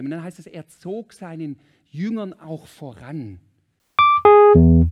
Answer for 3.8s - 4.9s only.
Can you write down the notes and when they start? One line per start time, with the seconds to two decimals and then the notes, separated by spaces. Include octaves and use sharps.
3.99 D6
4.25 G#4
4.55 E2